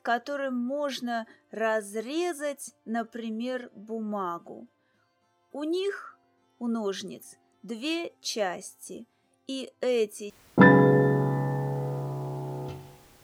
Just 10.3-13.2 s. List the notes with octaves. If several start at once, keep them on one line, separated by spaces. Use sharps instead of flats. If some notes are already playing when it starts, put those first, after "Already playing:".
B1 C#3 G#3 B4 B5 A6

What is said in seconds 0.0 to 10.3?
которым можно разрезать, например, бумагу. У них, у ножниц, две части, и эти